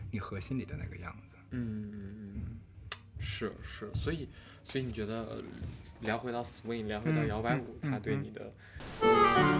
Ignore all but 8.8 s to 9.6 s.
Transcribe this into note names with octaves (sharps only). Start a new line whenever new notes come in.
A#2 G3 B3 A4
G#4
G4
D3 F#3 F#4
F4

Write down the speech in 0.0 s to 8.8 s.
你核心里的那个样子，嗯嗯嗯，是是，所以所以你觉得 聊回到 swing，聊回到摇摆舞，嗯、它对你的、